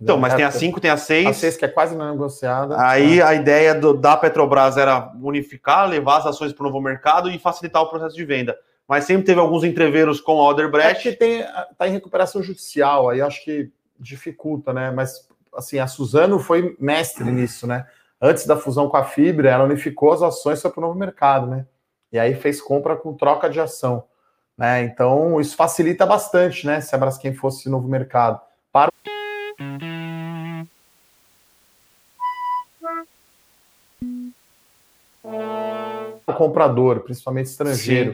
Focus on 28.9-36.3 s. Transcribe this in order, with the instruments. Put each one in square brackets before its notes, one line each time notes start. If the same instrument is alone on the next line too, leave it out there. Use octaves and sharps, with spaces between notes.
[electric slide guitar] G#4
C#3
E3
[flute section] B5
E4
[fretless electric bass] B3
[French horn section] A#2 A3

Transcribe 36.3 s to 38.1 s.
o comprador, principalmente estrangeiro,